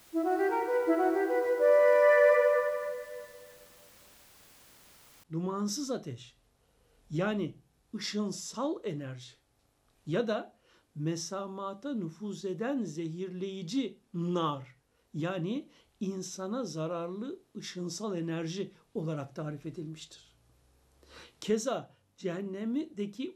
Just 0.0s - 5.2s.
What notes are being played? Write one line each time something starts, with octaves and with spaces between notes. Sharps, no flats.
E4
F#4
G4
A#4
B4
E4
F#4
G4
B4
B4
B4 D5